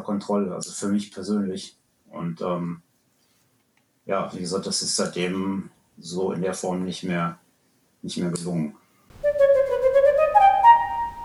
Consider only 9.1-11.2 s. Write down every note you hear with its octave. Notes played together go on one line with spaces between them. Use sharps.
D5
C#5
C5
C5
B4
C5
C#5
D5
D#5
G#5
G5
A#5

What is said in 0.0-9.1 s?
Kontrolle, also für mich persönlich. Und ähm, ja, wie gesagt, das ist seitdem so in der Form nicht mehr, nicht mehr gelungen.